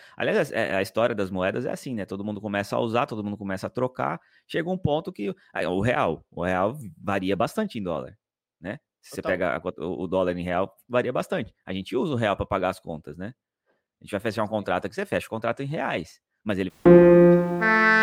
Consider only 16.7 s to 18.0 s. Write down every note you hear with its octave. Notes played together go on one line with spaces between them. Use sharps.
F3
A3